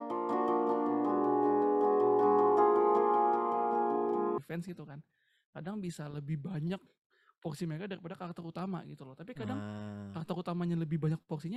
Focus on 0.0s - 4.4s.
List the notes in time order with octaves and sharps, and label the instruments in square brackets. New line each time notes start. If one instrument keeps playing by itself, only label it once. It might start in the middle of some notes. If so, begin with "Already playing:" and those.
Already playing: [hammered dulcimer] A#3 D4
F3
A#3 D4 F#4
F3
A#3 D4 F#4
B2
G#3 D4 F#4
B2
G#3 D4 F#4
B2
G#3 D4 F#4
B2
G#3 D4 F#4
F3
A#3 F4 G#4
F3
A#3 F4 G#4
F3
A#3 F4 G#4
F3
A#3 F4 G#4
D3
F3 G#3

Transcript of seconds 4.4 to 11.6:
fans gitu kan. Kadang bisa lebih banyak porsi mereka daripada karakter utama gitu loh. Tapi kadang Nah. karakter utamanya lebih banyak porsinya